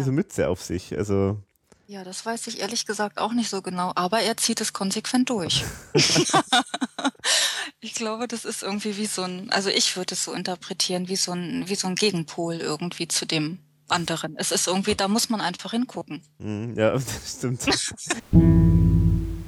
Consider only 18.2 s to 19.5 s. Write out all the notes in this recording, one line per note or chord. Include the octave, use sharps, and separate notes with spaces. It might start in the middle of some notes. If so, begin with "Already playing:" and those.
G#1 F2 E3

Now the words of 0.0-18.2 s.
dieser Mütze auf sich? Also ja, das weiß ich ehrlich gesagt auch nicht so genau, aber er zieht es konsequent durch. ich glaube, das ist irgendwie wie so ein, also ich würde es so interpretieren, wie so ein, wie so ein Gegenpol irgendwie zu dem anderen. Es ist irgendwie, da muss man einfach hingucken. Mhm, ja, das stimmt.